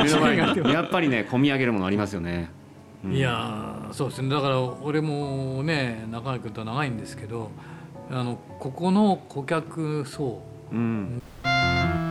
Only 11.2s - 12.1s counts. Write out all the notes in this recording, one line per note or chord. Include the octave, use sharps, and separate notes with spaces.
C3 F5
F2
E3